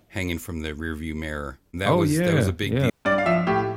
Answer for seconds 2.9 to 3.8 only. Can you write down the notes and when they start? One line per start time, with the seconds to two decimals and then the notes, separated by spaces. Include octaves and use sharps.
3.05 G2 D5
3.18 F5
3.26 F3 E5
3.47 A2 G4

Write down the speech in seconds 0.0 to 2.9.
hanging from the rearview mirror. That oh, was yeah. that was a big yeah, deal.